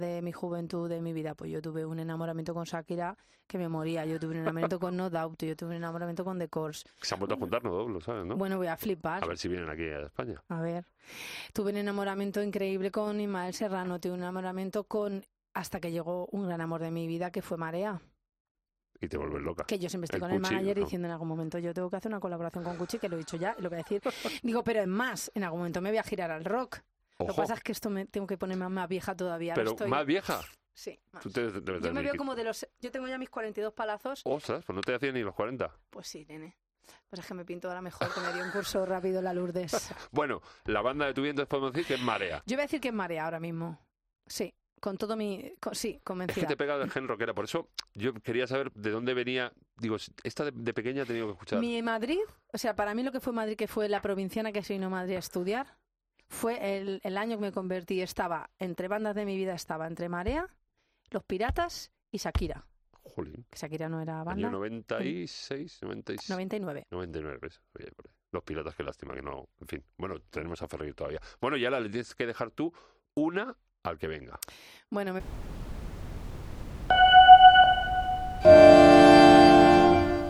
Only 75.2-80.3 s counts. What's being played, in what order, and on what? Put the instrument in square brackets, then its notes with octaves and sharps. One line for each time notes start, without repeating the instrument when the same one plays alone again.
[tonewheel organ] F#5
[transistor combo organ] F2 F4 [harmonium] D3 A3 [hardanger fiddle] D4 G5 [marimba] D#5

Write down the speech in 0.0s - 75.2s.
de mi juventud, de mi vida, pues yo tuve un enamoramiento con Shakira que me moría, yo tuve un enamoramiento con No Doubt, yo tuve un enamoramiento con The Course. Se han vuelto a juntar, ¿no? Lo sabes, ¿no? Bueno, voy a flipar. A ver si vienen aquí a España. A ver, tuve un enamoramiento increíble con Ismael Serrano, tuve un enamoramiento con hasta que llegó un gran amor de mi vida que fue Marea, Y te vuelves loca. que yo siempre estoy El con el manager ¿no? diciendo en algún momento yo tengo que hacer una colaboración con Cuchi, que lo he dicho ya lo voy a decir. Digo, pero es más, en algún momento me voy a girar al rock. Lo que pasa es que esto me tengo que ponerme más vieja todavía. pero estoy... más vieja. Sí, más. Tú te Yo me veo como de los... Yo tengo ya mis 42 palazos. Ostras, pues no te hacían ni los 40. Pues sí, nene. Pues es que me pinto ahora mejor, que me dio un curso rápido la Lourdes. Bueno, la banda de tu viento podemos decir que es Marea. Yo voy a decir que es Marea ahora mismo. Sí, con todo mi... con- sí, Es que convencida. te he pegado el gen rockera. Por eso yo quería saber de dónde venía. Digo, esta de, de pequeña he tenido que escuchar. Mi Madrid, o sea, para mí lo que fue Madrid, que fue la provinciana que se vino a Madrid a estudiar, fue el, el año que me convertí. Estaba entre bandas de mi vida, estaba entre Marea, Los Piratas y Shakira. Jolín. Que Shakira no era Año banda. 96, 96. 99. 99, ¿ves? Oye. Los piratas, qué lástima que no. En fin, bueno, tenemos a Ferrer todavía. Bueno, y ahora le tienes que dejar tú una al que venga. Bueno, me